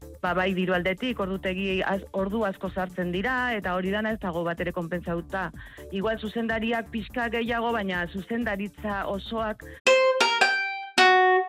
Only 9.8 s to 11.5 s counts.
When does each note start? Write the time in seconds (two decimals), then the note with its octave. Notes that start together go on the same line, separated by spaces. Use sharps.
9.87 C5
10.20 A#4
10.41 G5
10.98 F#4